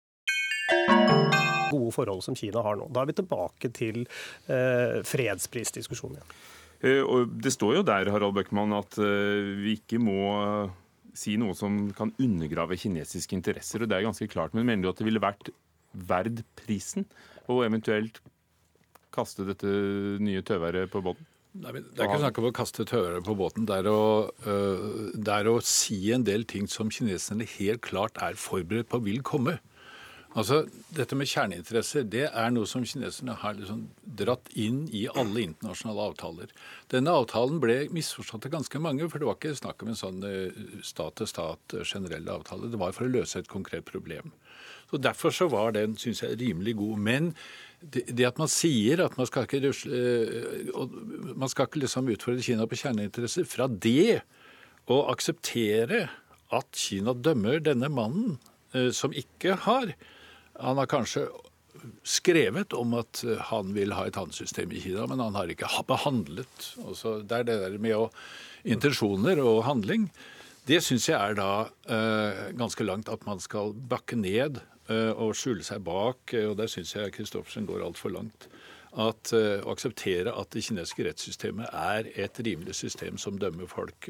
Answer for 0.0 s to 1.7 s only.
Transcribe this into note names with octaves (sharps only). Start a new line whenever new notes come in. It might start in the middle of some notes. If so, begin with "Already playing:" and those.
G6 C#7 D#7 G7
A6 F7
F4 D5 E5 F#5
G#3 A#3 F4 D#5
D3 E3 C#6
G5 D6 G6 D#7 E7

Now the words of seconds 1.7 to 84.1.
gode forholdet som Kina har nå. Da er vi tilbake til fredsprisdiskusjonen igjen. Det står jo der Harald Bøckmann, at vi ikke må si noe som kan undergrave kinesiske interesser. og Det er ganske klart, men mener du at det ville vært verd prisen, og eventuelt kaste dette nye tøværet på båten? Nei, det er ikke snakk om å kaste tøværet på båten. Det er, å, uh, det er å si en del ting som kineserne helt klart er forberedt på vil komme. Altså, Dette med kjerneinteresser det er noe som kineserne har liksom dratt inn i alle internasjonale avtaler. Denne avtalen ble misforstått av ganske mange, for det var ikke snakk om en sånn stat-til-stat generell avtale. Det var for å løse et konkret problem. Så Derfor så var den synes jeg, rimelig god. Men det, at man sier at man skal ikke, man skal ikke liksom utfordre Kina på kjerneinteresser, fra det å akseptere at Kina dømmer denne mannen som ikke har han har kanskje skrevet om at han vil ha et handelssystem i Kina, men han har ikke behandlet. Også det er det der med å, intensjoner og handling. Det syns jeg er da eh, ganske langt at man skal bakke ned eh, og skjule seg bak. og Der syns jeg Christoffersen går altfor langt. At, eh, å akseptere at det kinesiske rettssystemet er et rimelig system som dømmer folk